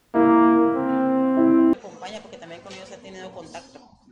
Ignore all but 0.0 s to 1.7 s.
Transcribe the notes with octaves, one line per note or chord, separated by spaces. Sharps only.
A#3 E4
C4
E4